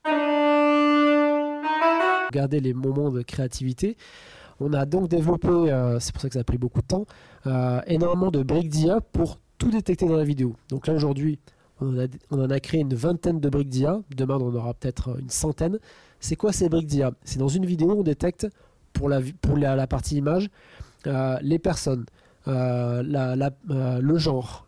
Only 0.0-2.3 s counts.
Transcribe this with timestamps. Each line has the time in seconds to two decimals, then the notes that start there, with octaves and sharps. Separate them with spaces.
0.05 D#4
0.12 D4
1.63 D#4
1.81 E4
2.00 F#4